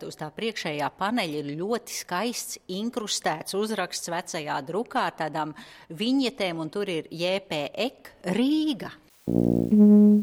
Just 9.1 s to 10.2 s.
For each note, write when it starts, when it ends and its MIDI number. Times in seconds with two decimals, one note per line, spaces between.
9.28 9.65 34
9.72 10.17 56